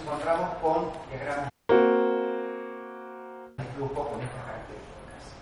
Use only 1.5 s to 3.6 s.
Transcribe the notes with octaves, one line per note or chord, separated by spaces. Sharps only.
A#3 C4 F#4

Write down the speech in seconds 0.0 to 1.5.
encontramos con diagramas